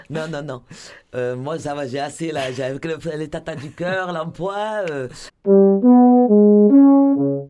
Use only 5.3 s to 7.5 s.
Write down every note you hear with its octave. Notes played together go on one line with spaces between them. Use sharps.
G3
B3
G#3
C#4
C#3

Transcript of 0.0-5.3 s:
Non, non, non. Euh, moi, ça va, j'ai assez là. J'ai avec le, les tatas du cœur, l'emploi, euh,